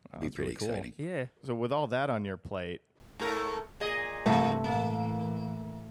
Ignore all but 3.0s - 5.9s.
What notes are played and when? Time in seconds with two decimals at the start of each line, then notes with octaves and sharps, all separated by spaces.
3.19 G#2 A3 A#4
3.80 A#2 G#4 D#5
4.26 G2 C3 E3 A3 A#3
4.64 A2 E3 A#3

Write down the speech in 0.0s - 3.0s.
it'll be pretty really cool. exciting. Yeah. So with all that on your plate,